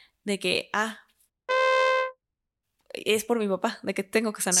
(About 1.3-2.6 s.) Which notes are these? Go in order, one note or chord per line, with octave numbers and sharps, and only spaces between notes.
C5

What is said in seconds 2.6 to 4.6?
es por mi papá, de que tengo que sanar.